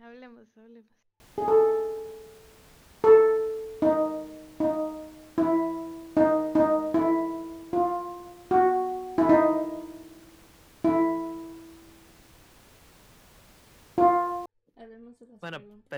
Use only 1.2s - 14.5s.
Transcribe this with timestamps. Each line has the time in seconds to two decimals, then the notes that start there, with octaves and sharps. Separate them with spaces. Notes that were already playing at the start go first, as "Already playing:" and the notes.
1.38 G#4
1.48 A4
3.04 A4
3.82 D#4
4.60 D#4
5.38 E4
6.17 D#4
6.55 D#4
6.94 E4
7.73 F4
8.51 F#4
9.18 E4
9.29 D#4
10.84 E4
13.98 F4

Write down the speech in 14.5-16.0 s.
Hablemos de las Bueno, preguntas.